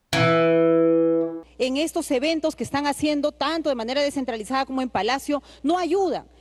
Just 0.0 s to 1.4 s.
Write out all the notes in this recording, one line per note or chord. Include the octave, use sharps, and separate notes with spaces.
E3